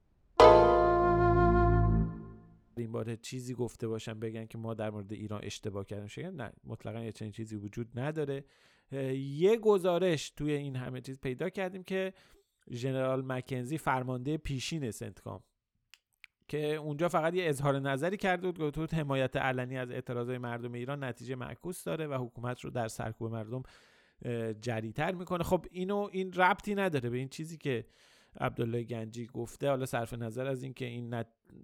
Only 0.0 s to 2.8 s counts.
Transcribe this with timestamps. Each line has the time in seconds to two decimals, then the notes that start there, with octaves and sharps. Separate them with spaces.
0.40 A1 A#3 F4 G#4 A4 B4 D#5